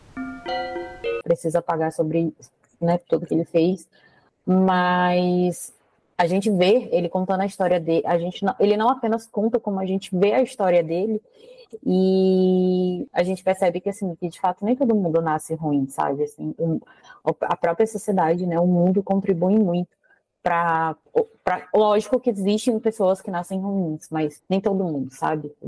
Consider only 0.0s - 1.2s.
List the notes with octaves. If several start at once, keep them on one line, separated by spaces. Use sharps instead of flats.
C4
F4 C5 F#5
F4
A#4 C#5